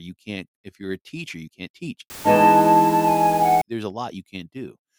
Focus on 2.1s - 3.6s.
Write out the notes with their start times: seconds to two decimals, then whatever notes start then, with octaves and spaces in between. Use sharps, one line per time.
2.25 E3 G#3 B3 D#4 A5
2.64 A5
2.91 A5
3.03 G#5
3.41 F#5